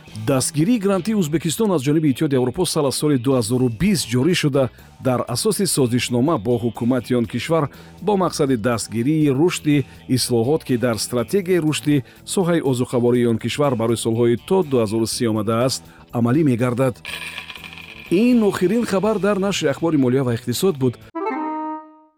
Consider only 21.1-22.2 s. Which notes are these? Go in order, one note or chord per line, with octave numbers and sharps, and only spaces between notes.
E4
G4
A4
C4
D#4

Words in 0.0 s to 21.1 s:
Дастгирии грантии ӯзбекистон аз ҷониби иттиҳоди аврупо сала соли 2020 ҷорӣ шуда. Дар асоси созишнома бо ҳукумати он кишвар бо мақсади дастгирии рушди ислоҳот ки дар стратегияи рушди соҳаи озуқавории он кишвар барои солҳои то 2030 омадааст амалӣ мегардад. Ин охирин хабар дар нашри ахбори молия ва иқтисод буд.